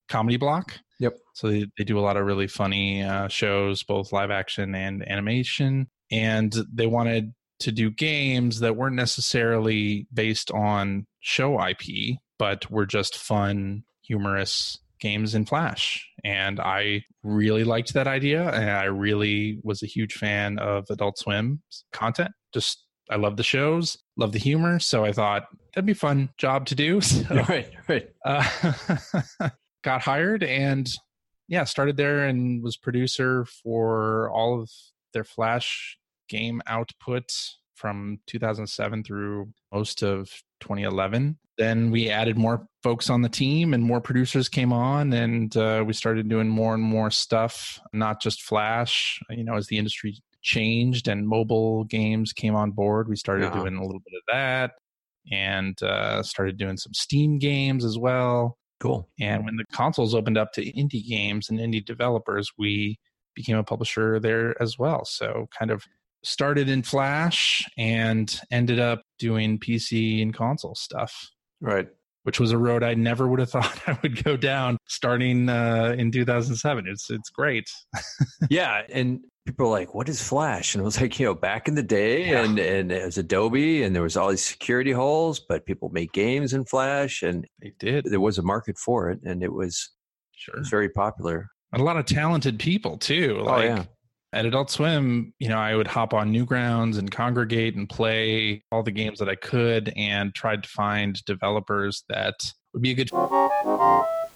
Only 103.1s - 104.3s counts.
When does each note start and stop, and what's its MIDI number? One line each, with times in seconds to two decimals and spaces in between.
103.14 103.25 50
103.14 103.25 54
103.14 103.25 60
103.14 103.25 65
103.14 103.25 66
103.31 103.46 61
103.31 103.46 67
103.31 103.46 82
103.31 103.46 85
103.50 103.61 74
103.50 103.61 80
103.65 103.75 56
103.65 103.75 60
103.65 103.75 63
103.65 103.75 66
103.79 104.00 41
103.79 104.00 50
103.79 104.00 67
103.79 104.00 77
103.79 104.00 82
103.79 104.00 84
104.00 104.23 76